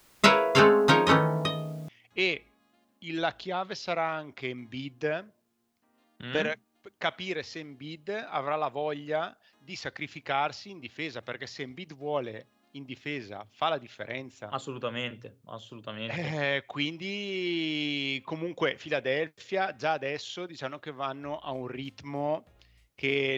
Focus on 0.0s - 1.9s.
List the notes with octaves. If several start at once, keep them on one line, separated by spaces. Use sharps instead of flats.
E4 A#4 B4 C#5 E5 F5
G#3 A3 C4 A4 C#5 F5
F3 D#4 A#4 C#5
D#3 E3 A3 C#4 D#5
D#5